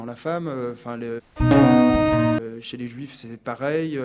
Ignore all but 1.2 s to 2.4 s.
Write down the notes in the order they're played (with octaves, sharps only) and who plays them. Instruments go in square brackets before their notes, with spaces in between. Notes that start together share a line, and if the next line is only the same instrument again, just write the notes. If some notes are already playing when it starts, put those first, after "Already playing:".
[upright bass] B2 [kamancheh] D#4
[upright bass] C#3
B2
C#3
A#2